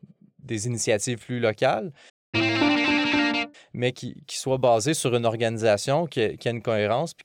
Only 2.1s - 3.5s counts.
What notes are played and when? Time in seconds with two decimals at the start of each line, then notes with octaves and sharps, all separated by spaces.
2.34 A2 A#3
2.42 C4
2.49 A#3
2.56 C4
2.61 A#3 D4
2.70 C4
2.77 A#3
2.84 C4
2.88 A#3 D4
2.97 C4
3.05 A#3
3.12 C4 D4
3.19 A#3
3.34 A#3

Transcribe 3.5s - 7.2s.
mais qui, qui soit basée sur une organisation qui, a- qui a une cohérence puis